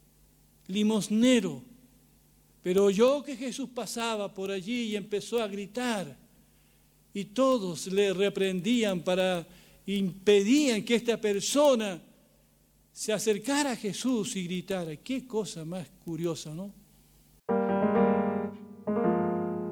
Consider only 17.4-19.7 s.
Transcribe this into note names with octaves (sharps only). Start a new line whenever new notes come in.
G3 A#3
G3
G#3
G3 A#3
G#3
A#3
F3 G#3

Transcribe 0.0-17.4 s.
limosnero. Pero oyó que Jesús pasaba por allí y empezó a gritar. Y todos le reprendían para impedían que esta persona se acercara a Jesús y gritara. Qué cosa más curiosa, ¿no?